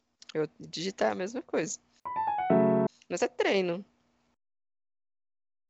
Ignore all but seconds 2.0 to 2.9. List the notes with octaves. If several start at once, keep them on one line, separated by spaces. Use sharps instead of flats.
B5
A5
G#5
F#5
C#3 F#3 A3 E5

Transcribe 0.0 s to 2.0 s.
Eu digitar é a mesma coisa.